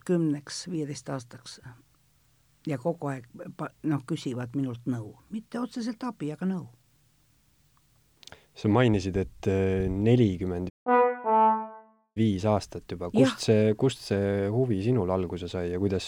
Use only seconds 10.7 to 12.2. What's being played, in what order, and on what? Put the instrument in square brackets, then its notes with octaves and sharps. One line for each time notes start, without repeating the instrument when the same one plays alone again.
[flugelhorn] B3
A3